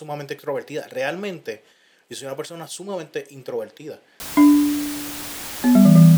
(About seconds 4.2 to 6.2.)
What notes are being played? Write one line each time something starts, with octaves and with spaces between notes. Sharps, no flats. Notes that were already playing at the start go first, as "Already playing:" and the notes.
D4
B3
G3
E3
E3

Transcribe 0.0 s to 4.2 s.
sumamente extrovertida. Realmente, yo soy una persona sumamente introvertida.